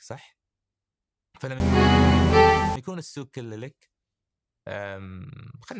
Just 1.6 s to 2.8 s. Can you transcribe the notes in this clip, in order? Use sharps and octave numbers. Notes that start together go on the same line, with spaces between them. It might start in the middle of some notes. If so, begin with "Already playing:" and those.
Already playing: E2 C3 D#3 G3
F#4 G#4
G4 A4